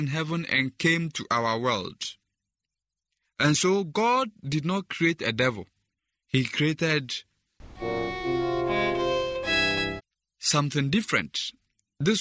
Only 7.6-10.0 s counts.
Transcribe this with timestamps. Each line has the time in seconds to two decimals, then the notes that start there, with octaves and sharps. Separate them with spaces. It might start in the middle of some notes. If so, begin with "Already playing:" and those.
7.80 B1 F#2 A#2 F#4
8.24 C3 F4
8.67 G#3
8.96 C5
9.45 G2 E3 E5 G#5